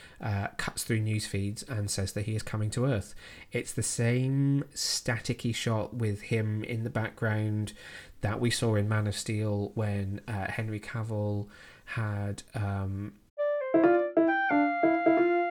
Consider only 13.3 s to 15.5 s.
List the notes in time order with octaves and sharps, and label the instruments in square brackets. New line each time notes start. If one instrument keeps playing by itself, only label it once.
[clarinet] D5
C5
[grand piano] E4
[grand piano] F4 [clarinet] D5
[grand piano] E4
[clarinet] G5
[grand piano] D4 [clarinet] F5
[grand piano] E4
E4
F4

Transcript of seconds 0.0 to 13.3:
uh, cuts through news feeds and says that he is coming to Earth. It's the same staticky shot with him in the background that we saw in Man of Steel when uh, Henry Cavill had um,